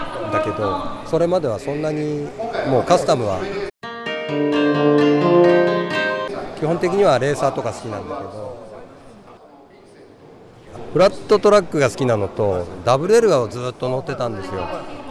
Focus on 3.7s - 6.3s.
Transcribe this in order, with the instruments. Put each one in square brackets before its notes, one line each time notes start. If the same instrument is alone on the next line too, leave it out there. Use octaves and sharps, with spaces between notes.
[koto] A#3
D#4 A#4
[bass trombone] D3 [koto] G3
[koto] A#3 F4 C5
[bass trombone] D3 [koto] A#3
[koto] D4 F4
[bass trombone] F3 [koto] G#3
[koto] D#4
G4
G#3
D#4 G4 C5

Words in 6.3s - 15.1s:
基本的にはレーサーとか好きなんだけど フラットトラックが好きなのと WL をずっと乗ってたんですよ。